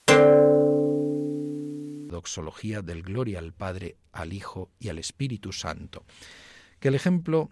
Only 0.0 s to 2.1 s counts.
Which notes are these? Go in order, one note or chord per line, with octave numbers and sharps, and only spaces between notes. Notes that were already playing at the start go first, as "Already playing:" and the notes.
D3 C4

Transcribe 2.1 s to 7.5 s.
doxología del gloria al Padre, al Hijo y al Espíritu Santo. Que el ejemplo